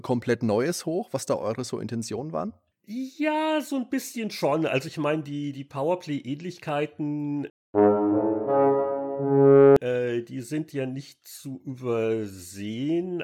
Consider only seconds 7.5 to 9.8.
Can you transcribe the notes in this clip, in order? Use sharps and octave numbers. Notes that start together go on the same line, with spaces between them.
G#2
A2
C#3
C#3